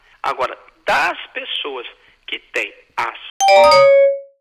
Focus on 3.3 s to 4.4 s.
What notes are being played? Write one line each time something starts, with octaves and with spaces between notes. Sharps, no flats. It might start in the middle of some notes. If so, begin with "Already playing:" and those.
G5
D5
A#5
D#6
C#5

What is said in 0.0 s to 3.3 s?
Agora, das pessoas que têm a